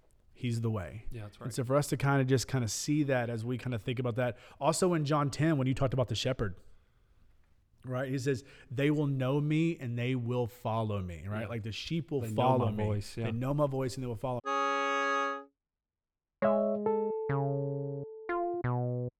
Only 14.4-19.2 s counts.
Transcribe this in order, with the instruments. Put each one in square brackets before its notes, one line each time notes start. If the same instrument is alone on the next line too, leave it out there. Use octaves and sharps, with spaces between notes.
[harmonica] C#4 G#4
[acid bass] G#3 [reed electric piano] C#5 E5
[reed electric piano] A4
[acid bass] C#3
F4
B2